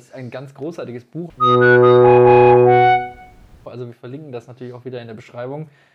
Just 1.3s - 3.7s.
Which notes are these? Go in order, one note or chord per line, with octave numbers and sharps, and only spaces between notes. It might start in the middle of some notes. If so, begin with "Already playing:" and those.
B2 D#6
F#6
D#6
G#5
G#5
F#5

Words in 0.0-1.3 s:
ist ein ganz großartiges Buch.